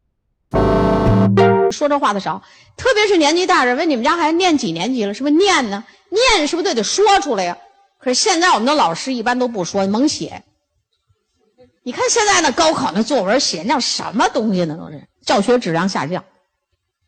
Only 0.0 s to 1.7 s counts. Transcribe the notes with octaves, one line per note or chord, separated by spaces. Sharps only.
G#1 G2 C3 F#3 A3
A2 G3
G4 A#4 F5